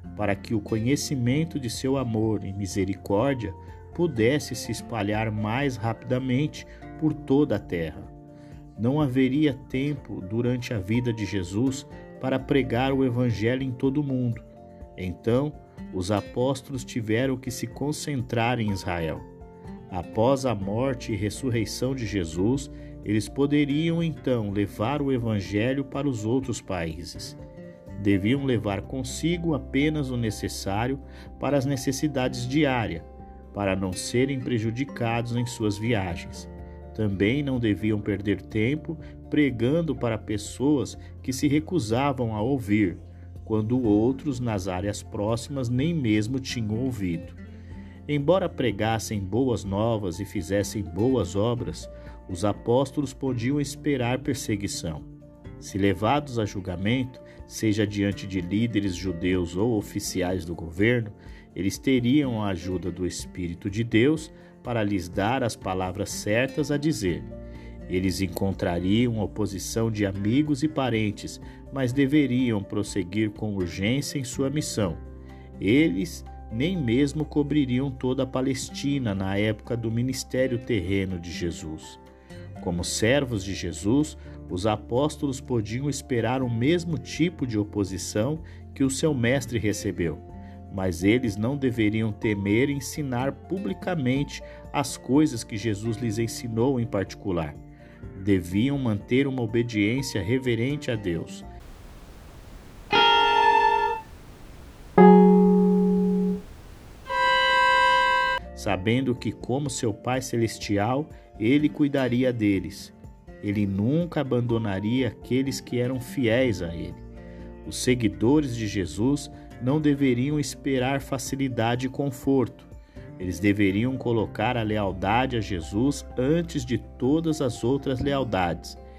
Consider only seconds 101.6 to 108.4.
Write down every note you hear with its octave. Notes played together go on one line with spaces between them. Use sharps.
G#4 A#4 A5
F#3 G#4
C5 B5